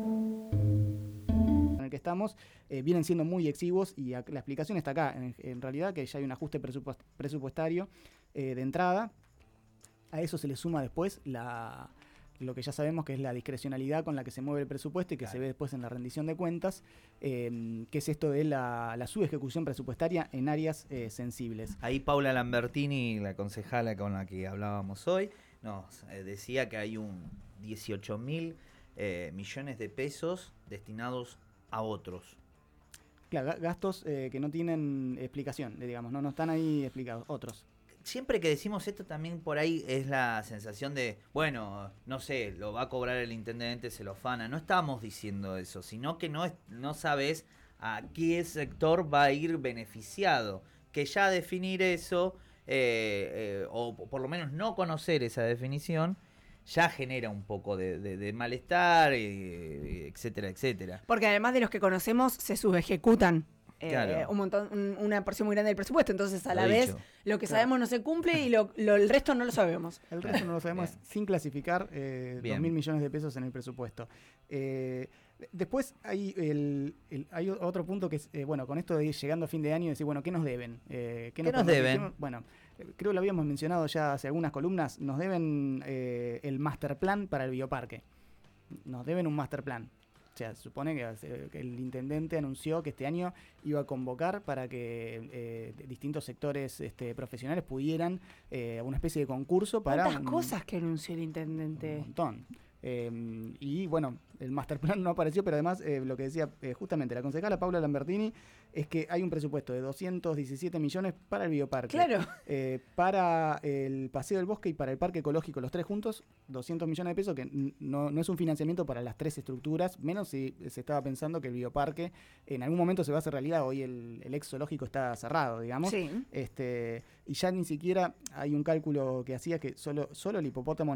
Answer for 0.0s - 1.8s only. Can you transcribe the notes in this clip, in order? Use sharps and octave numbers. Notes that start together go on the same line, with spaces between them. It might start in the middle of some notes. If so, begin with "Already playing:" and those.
Already playing: A3
G#2
E2 A3
D4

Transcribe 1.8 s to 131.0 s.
en el que estamos, eh, vienen siendo muy exiguos y la explicación está acá, en, realidad que ya hay un ajuste presupuest- presupuestario de entrada. A eso se le suma después la, lo que ya sabemos que es la discrecionalidad con la que se mueve el presupuesto y que se ve después en la rendición de cuentas, eh, que es esto de la, la subejecución presupuestaria en áreas eh, sensibles. Ahí Paula Lambertini, la concejala con la que hablábamos hoy, nos eh, decía que hay un 18 mil eh, millones de pesos destinados a otros. Claro, ga- gastos eh, que no tienen explicación, digamos, no, no están ahí explicados, otros. Siempre que decimos esto también por ahí es la sensación de, bueno, no sé, lo va a cobrar el intendente, se lo fana. No estamos diciendo eso, sino que no, es, no sabes a qué sector va a ir beneficiado. Que ya definir eso, eh, eh, o por lo menos no conocer esa definición, ya genera un poco de, de- malestar, eh, etcétera, etcétera. Porque además de los que conocemos, se subejecutan. Eh, Claro. un montón, un- una porción muy grande del presupuesto. Entonces, a Lo la vez, dicho. lo que Claro. sabemos no se cumple y lo, lo- el resto no lo sabemos. El resto no lo sabemos Bien. sin clasificar eh, Bien. 2 mil millones de pesos en el presupuesto. Eh, después hay, el, el- hay otro punto que es, eh, bueno, con esto de ir llegando a fin de año y decir, bueno, ¿qué nos deben? Eh, ¿Qué nos deben? bueno, creo que lo habíamos mencionado ya hace algunas columnas, nos deben eh, el master plan para el bioparque. Nos deben un master plan. Sea, se supone que, que el intendente anunció que este año iba a convocar para que eh, distintos sectores este, profesionales pudieran eh, una especie de concurso para ¿Cuántas un- cosas que anunció el un intendente? montón. Eh, y bueno, el master plan no apareció, pero además eh, lo que decía eh, justamente la concejala Paula Lambertini es que hay un presupuesto de 217 millones para el bioparque. Claro. Eh, para el Paseo del Bosque y para el Parque Ecológico, los tres juntos, 200 millones de pesos, que no, no es un financiamiento para las tres estructuras, menos si se estaba pensando que el bioparque en algún momento se va a hacer realidad. Hoy el, el ex zoológico está cerrado, digamos. Sí. Este, y ya ni siquiera hay un cálculo que hacía que solo, solo el hipopótamo